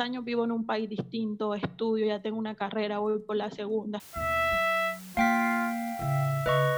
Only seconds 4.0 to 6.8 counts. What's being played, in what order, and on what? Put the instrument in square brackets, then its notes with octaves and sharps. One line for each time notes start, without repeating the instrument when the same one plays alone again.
[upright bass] D#2 B2 [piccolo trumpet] E5
[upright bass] F#3
[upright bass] A#3 [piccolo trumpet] F4 [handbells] F5 G5 B6
[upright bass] A2 C#3 [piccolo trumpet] E5
[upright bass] C#3 [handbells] B4 D#5 C#6